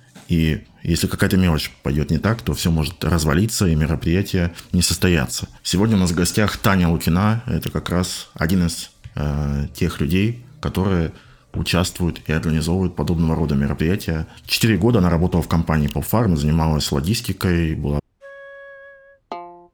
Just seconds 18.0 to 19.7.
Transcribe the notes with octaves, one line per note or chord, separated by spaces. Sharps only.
C#5
F3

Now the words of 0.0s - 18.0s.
И если какая-то мелочь пойдет не так, то все может развалиться и мероприятие не состояться. Сегодня у нас в гостях Таня Лукина. Это как раз один из э, тех людей, которые участвуют и организовывают подобного рода мероприятия. Четыре года она работала в компании PopFarm, занималась логистикой, была